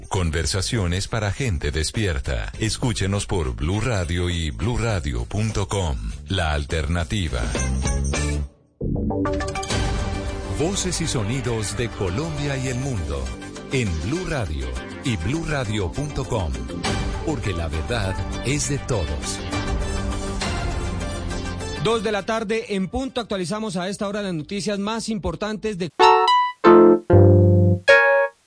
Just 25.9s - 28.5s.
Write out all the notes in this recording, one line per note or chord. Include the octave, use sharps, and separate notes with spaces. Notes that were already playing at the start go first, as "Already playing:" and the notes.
F#4 A4 A5 A#5 E6
B5
F3 A3 D#4 F4 A4 C5
G2 F3
A#4 C#5 G#5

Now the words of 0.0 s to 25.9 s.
Conversaciones para gente despierta. Escúchenos por Blue Radio y bluradio.com. La alternativa. Voces y sonidos de Colombia y el mundo en Blue Radio y bluradio.com. Porque la verdad es de todos. Dos de la tarde en punto actualizamos a esta hora las noticias más importantes de